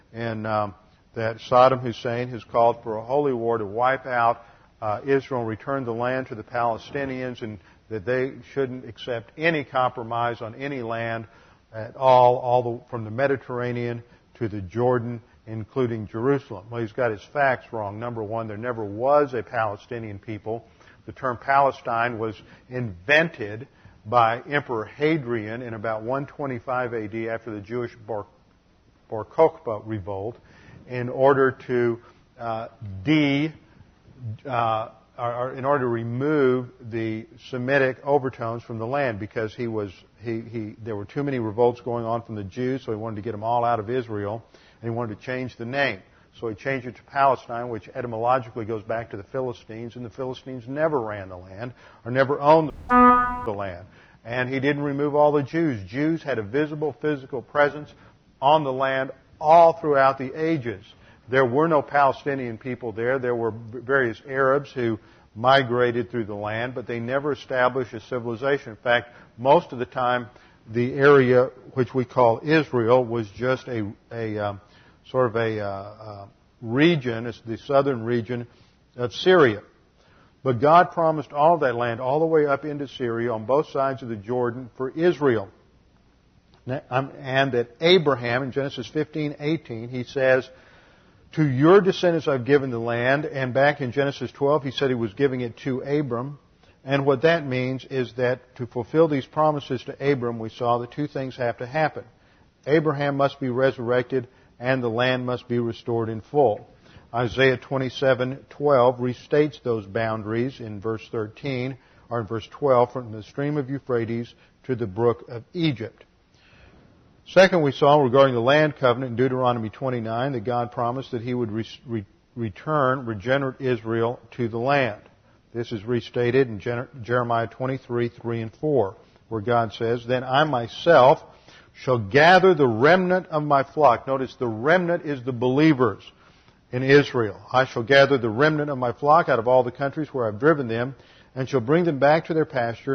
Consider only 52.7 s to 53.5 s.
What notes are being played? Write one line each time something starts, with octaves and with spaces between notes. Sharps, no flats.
B3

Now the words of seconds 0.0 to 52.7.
in um, that Saddam Hussein has called for a holy war to wipe out uh, Israel return the land to the Palestinians, and that they shouldn't accept any compromise on any land at all, all the, from the Mediterranean to the Jordan, including Jerusalem. Well, he's got his facts wrong. Number one, there never was a Palestinian people. The term Palestine was invented by Emperor Hadrian in about 125 AD after the Jewish Bar, Bar Kokhba revolt in order to uh, de uh, or in order to remove the Semitic overtones from the land because he was he, he there were too many revolts going on from the Jews, so he wanted to get them all out of Israel, and he wanted to change the name. So he changed it to Palestine, which etymologically goes back to the Philistines, and the Philistines never ran the land or never owned